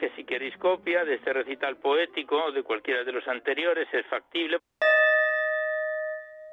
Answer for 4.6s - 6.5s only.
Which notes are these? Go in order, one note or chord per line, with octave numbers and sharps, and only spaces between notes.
D#5 A6